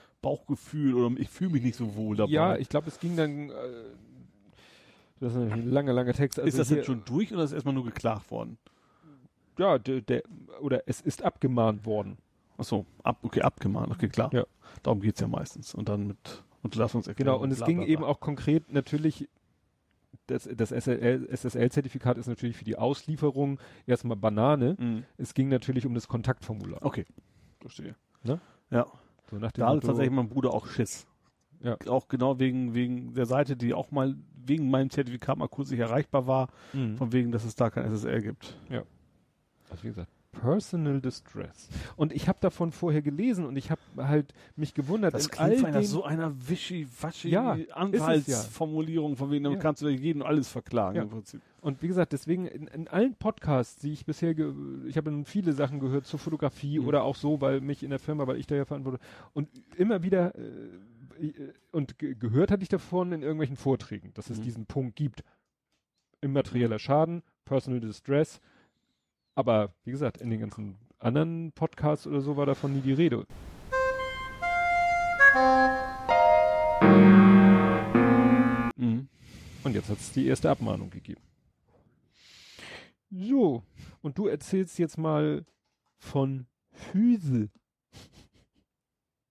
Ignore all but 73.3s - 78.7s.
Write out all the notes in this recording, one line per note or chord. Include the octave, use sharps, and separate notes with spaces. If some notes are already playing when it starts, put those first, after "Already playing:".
C5
C6
F5
C#5
C4
C5 D#5 F5 A#5
A2 D#3 F#3 G3
A#2 B3 C4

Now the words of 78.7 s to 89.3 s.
Mhm. Und jetzt hat es die erste Abmahnung gegeben. So, und du erzählst jetzt mal von. Füsel?